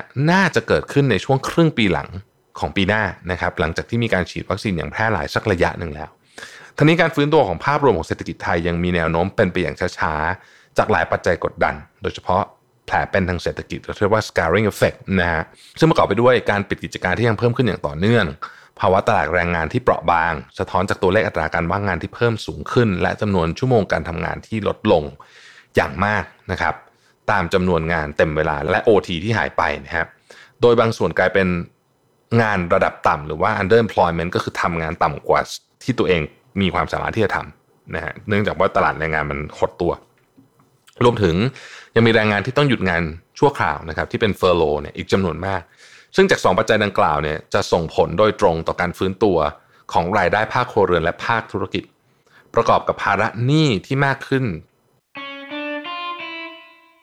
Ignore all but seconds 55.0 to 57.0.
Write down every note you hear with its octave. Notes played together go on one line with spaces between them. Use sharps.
C#4
D4
F4
E4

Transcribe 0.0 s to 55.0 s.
น่าจะเกิดขึ้นในช่วงครึ่งปีหลังของปีหน้านะครับหลังจากที่มีการฉีดวัคซีนอย่างแพร่หลายสักระยะหนึ่งแล้วทั้งนี้การฟื้นตัวของภาพรวมของเศรษฐกิจไทยยังมีแนวโน้มเป็นไปอย่างช้าๆ จากหลายปัจจัยกดดัน โดยเฉพาะ แผลเป็นทางเศรษฐกิจเรียกว่า scarring effect นะฮะ ซึ่งประกอบไปด้วยการปิดกิจการที่ยังเพิ่มขึ้นอย่างต่อเนื่องภาวะตลาดแรงงานที่เปราะบาง สะท้อนจากตัวเลขอัตราการว่างงานที่เพิ่มสูงขึ้น และจำนวนชั่วโมงการทำงานที่ลดลงอย่างมากนะครับ ตามจำนวนงานเต็มเวลาและ OT ที่หายไปนะครับ โดยบางส่วนกลายเป็น งานระดับต่ำหรือว่า underemployment ก็คือทำงานต่ำกว่า ที่ตัวเองมีความสามารถที่จะทำนะฮะเนื่องจากว่าตลาดแรงงานมันหดตัวรวมถึงยังมีแรงงานที่ต้องหยุดงานชั่วคราวนะครับที่เป็นเฟอร์โลเนี่ยอีกจำนวนมาก ซึ่งจาก 2 ปัจจัยดังกล่าวเนี่ยจะส่งผลโดยตรงต่อการฟื้นตัว ของรายได้ภาคครัวเรือนและภาคธุรกิจประกอบกับภาระหนี้ที่มากขึ้น